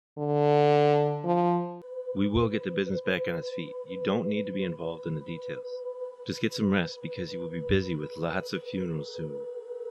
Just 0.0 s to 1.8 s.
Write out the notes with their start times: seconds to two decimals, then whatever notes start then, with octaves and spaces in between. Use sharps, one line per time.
0.18 D3
1.25 F3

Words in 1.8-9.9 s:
We will get the business back on its feet. You don't need to be involved in the details. Just get some rest because you will be busy with lots of funerals soon.